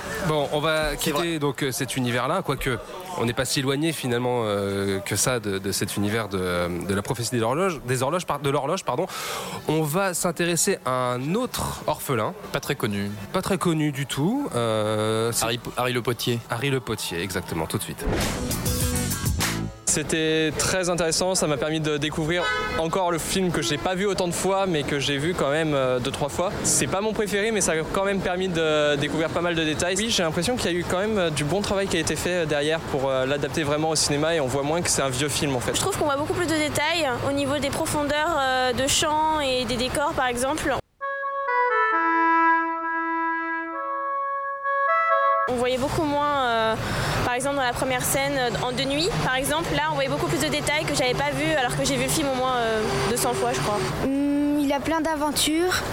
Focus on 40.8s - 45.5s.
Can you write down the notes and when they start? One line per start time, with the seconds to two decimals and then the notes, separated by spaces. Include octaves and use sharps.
41.02 C#5
41.25 C#5
41.47 B4
41.70 A4
41.93 E4
42.83 E4
43.74 C#5
44.64 C#5
44.88 E5
45.11 C#5